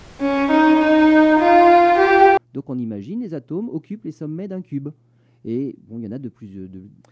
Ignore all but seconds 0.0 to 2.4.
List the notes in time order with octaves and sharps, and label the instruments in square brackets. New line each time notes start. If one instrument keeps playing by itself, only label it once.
[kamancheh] C#4
D#4
D#4
F4
G4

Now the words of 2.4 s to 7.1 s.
Donc on imagine les atomes occupent les sommets d'un cube. Et bon, il y en a de plus de,